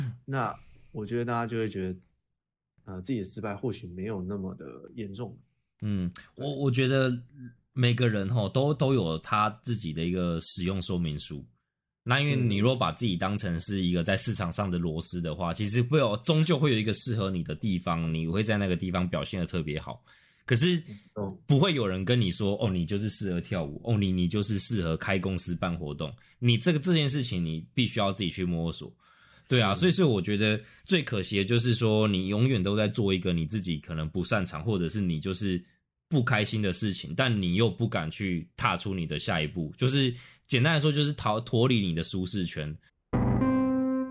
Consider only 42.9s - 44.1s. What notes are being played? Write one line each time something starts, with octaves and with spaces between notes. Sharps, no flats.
F1 B1 G2 B2
C4